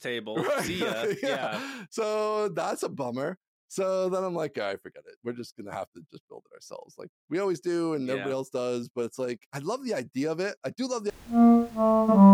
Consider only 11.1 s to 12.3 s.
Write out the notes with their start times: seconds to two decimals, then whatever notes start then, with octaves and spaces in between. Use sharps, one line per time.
11.29 A#3
11.72 A3
12.08 A3
12.14 G3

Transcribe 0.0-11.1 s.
table. Right. Ya. yeah. So that's a bummer. So then I'm like, I forget it. We're just gonna have to just build it ourselves, like we always do, and everybody else does. But it's like I love the idea of it. I do love the